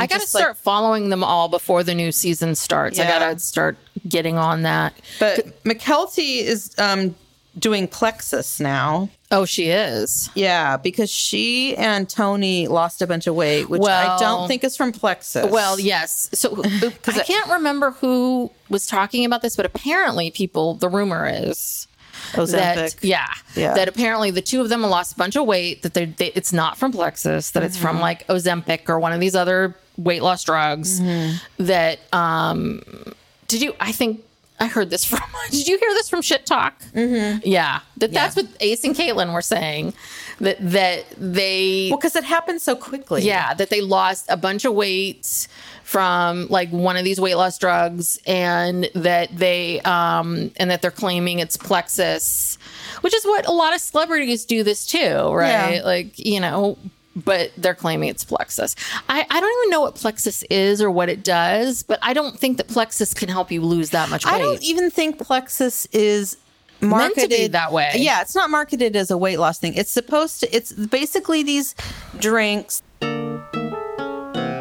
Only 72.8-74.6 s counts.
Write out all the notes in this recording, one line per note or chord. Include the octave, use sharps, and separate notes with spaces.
D3 A#3 A4 A#4 D5 A#5
D#3 A3 A#3 E5
G#4 A4 A5
C#4
C3 E3 A#3 F#5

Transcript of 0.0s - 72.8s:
i got to just like- start following them all before the new season starts. I got to start getting on that. but Mykelti is um, doing Plexus now. Oh, she is. Yeah, because she and Tony lost a bunch of weight, which I don't think is from Plexus. Well, yes. So I can't remember who was talking about this, but apparently, people, the rumor is Ozempic. that yeah, Yeah. that apparently the two of them lost a bunch of weight. That they, it's not from Plexus. That it's Mm-hmm. from like Ozempic or one of these other weight loss drugs. Mm-hmm. That um, did you? I think. I heard this from. Did you hear this from Shit Talk? Mm-hmm. Yeah, that that's what Ace and Caitlin were saying. That that they well, because it happened so quickly. yeah, that they lost a bunch of weight from like one of these weight loss drugs and that they um and that they're claiming it's plexus, which is what a lot of celebrities do this too, right? Yeah. Like, you know, but they're claiming it's plexus. I, I don't even know what plexus is or what it does, but I don't think that plexus can help you lose that much weight. I don't even think Plexus is marketed that way. Yeah, it's not marketed as a weight loss thing. It's supposed to. It's basically these drinks